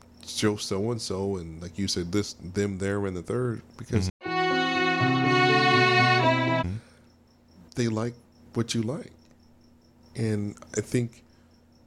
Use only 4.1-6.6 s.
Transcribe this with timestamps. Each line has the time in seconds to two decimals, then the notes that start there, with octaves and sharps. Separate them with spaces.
4.26 E3 F#4
4.51 C4
4.75 E3
5.00 C3
5.24 D3 F#4
5.49 A3
5.73 B2
5.98 B2
6.23 C4 E4
6.47 E3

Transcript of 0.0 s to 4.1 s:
Joe so and so and like you said, this, them, there, and the third, because